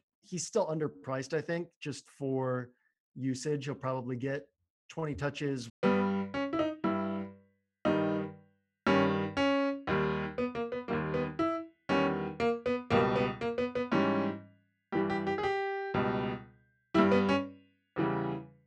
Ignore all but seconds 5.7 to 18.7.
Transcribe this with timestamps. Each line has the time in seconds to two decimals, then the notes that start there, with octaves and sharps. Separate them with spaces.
5.83 G2 G3 B3
6.34 C#4
6.53 E4
6.59 D#4
6.84 G2 G3 E4
7.85 G2 D#3 G3 D#4
8.87 G2 D#3 G3 C#4
9.37 C#4
9.87 D#2 D#3 G3
10.38 B3
10.55 A#3
10.72 B3
10.88 D#2 D#3 G3 A#3
11.14 B3
11.39 E4
11.89 E2 D#3 G3 C#4
12.40 A#3
12.66 B3
12.90 C#2 B2 G3 A#3
13.16 B3
13.41 A#3
13.58 B3
13.75 B3
13.92 G#2 E3 G3 C#4
14.92 G2 E3 G3 G4
15.10 G4
15.27 G4
15.38 G#4
15.43 G4
15.94 C#2 B2 G3
16.94 G3 E4
16.98 G2
17.12 B3
17.29 C#4
17.96 E2 C#3 E3 G3